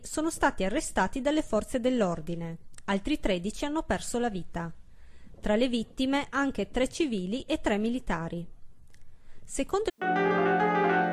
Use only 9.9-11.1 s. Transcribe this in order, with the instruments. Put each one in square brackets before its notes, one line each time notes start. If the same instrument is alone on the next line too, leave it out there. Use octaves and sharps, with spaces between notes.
[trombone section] F3 A3 D4 [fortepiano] F#4
[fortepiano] G4
G#4
G4
F4
F#4
G#4
G4
F4
F#4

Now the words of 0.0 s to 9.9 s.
sono stati arrestati dalle forze dell'ordine, altri 13 hanno perso la vita. Tra le vittime anche tre civili e tre militari. Secondo